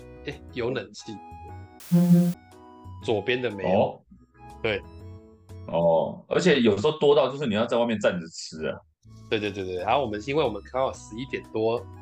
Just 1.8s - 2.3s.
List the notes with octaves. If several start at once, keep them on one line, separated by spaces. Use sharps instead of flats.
F3
F3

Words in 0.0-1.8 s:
哎、欸，有冷气。